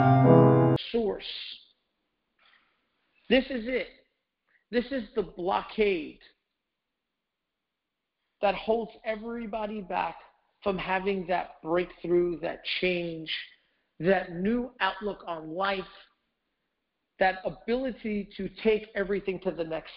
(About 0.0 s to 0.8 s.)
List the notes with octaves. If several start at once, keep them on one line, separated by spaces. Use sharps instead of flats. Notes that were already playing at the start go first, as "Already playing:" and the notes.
Already playing: C3 F5
E3 G#3 B3